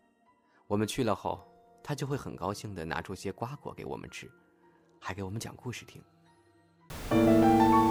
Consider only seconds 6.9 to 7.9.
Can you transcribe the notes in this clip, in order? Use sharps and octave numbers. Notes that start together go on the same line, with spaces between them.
A2 E3 A#3 D5
E5
G5
A5
C#6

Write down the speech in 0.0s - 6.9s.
我们去了后，他就会很高兴的拿出些瓜果给我们吃，还给我们讲故事听。